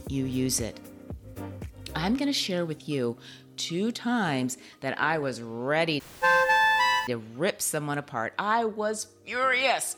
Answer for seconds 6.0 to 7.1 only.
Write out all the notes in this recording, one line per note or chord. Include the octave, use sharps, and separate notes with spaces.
C5 A5
A5
B5